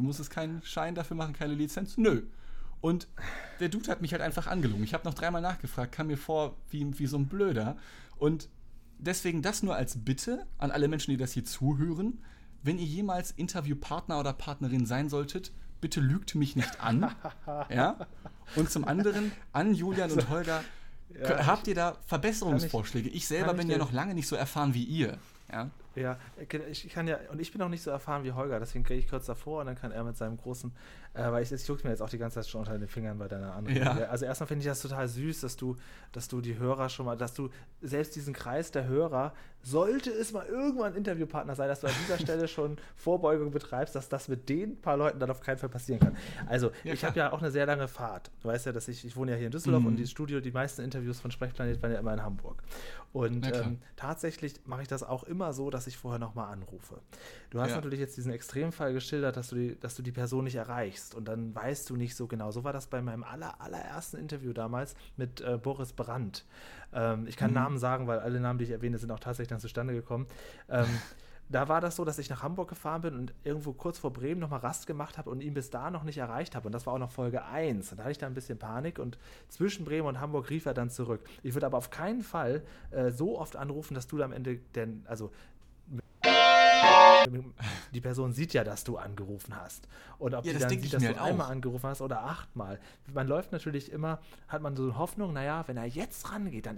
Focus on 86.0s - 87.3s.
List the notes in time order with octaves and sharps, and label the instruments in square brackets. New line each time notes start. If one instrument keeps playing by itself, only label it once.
[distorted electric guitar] C4 [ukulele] A#4 D#5 [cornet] F5
[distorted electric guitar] A#3 [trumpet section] F#4 A5 [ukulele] C#5 A#5 [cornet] D5